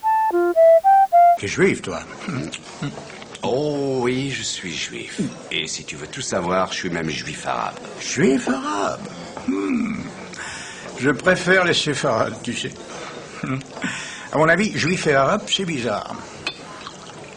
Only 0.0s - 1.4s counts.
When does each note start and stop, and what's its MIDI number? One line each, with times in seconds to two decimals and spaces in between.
0.04 0.30 81
0.32 0.51 65
0.55 0.77 76
0.84 1.04 79
1.12 1.31 77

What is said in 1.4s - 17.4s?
T'es juif, toi? Oh oui, je suis juif. Et si tu veux tout savoir, je suis même juif arabe. Juif arabe? Hmm. Je préfère les séfarades, tu sais. Hmm. À mon avis, juif et arabe, c'est bizarre.